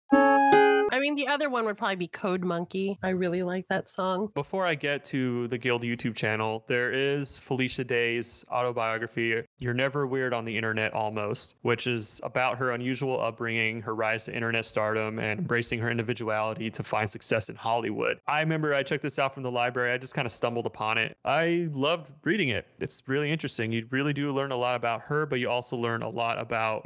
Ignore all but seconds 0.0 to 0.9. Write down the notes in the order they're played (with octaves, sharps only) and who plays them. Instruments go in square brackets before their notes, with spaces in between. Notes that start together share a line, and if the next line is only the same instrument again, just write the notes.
[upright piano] C#4 [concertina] A4 C#5 [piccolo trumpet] G#5
[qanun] G#4 [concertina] G5 F#6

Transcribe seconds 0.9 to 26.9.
I mean, the other one would probably be Code Monkey. I really like that song. Before I get to the Guild YouTube channel, there is Felicia Day's autobiography, You're Never Weird on the Internet Almost, which is about her unusual upbringing, her rise to internet stardom, and embracing her individuality to find success in Hollywood. I remember I checked this out from the library. I just kind of stumbled upon it. I loved reading it. It's really interesting. You really do learn a lot about her, but you also learn a lot about